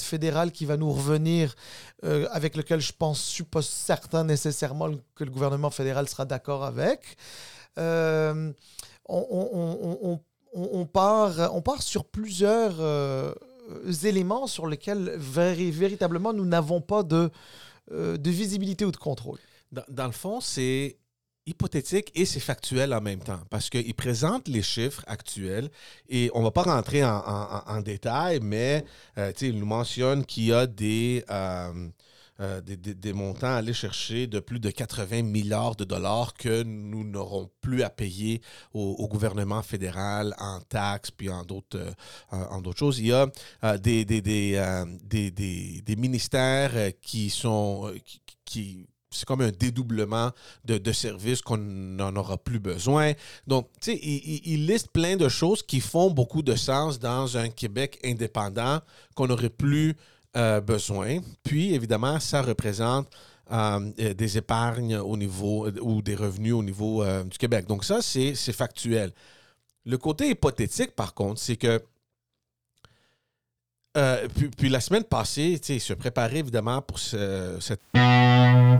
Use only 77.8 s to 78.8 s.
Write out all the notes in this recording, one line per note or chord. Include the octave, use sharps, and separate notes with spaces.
B2